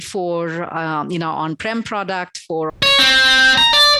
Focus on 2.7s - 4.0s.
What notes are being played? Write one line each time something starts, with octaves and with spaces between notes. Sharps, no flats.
C#5
C4
A#5
D5